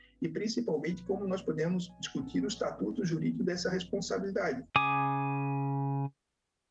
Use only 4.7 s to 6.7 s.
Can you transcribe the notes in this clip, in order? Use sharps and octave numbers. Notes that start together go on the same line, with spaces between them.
C#3 G#5 D6 D#6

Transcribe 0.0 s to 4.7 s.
e principalmente como nós podemos discutir o estatuto jurídico dessa responsabilidade.